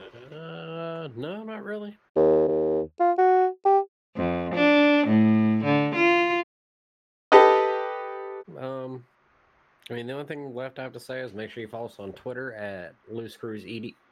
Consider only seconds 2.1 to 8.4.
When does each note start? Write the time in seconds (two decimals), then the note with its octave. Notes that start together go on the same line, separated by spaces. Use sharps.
2.16 D#2
2.48 D#2
3.00 F4
3.18 F#4
3.65 G4
4.17 F2
4.55 D4
5.07 A2
5.65 D3
5.96 F4
7.32 G4 A4 B4 D#5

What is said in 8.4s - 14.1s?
Um, I mean, the only thing left I have to say is make sure you follow us on Twitter at Loose Cruise ED,